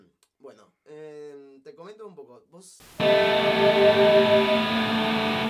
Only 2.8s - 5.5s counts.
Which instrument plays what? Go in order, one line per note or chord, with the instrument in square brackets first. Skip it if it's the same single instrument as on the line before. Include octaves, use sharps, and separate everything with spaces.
[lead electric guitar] A3 B3 [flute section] G4 D#5